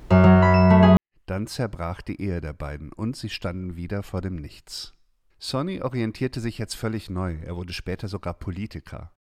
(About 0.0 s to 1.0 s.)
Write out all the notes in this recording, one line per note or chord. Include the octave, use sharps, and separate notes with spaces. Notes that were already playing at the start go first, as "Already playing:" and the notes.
F#2
F#3
B5
E7
A3
G#4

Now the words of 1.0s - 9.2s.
Dann zerbrach die Ehe der beiden und sie standen wieder vor dem Nichts. Sonny orientierte sich jetzt völlig neu, er wurde später sogar Politiker.